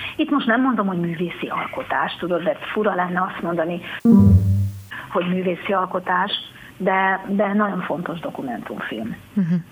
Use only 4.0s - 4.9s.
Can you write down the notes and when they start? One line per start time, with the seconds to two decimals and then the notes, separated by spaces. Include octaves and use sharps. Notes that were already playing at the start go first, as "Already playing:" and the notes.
4.05 A#3
4.12 G3
4.19 G2
4.26 F2
4.33 G2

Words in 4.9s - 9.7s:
hogy művészi alkotás, alkotás, de, de nagyon fontos dokumentumfilm. Uh-huh.